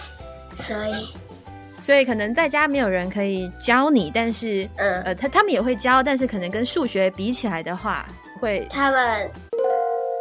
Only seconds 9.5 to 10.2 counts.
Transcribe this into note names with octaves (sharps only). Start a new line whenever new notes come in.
A#4
C5
F#5
F5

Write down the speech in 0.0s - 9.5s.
所以。所以可能在家没有人可以教你，但是，嗯，呃，他他们也会教，但是可能跟数学比起来的话，会他们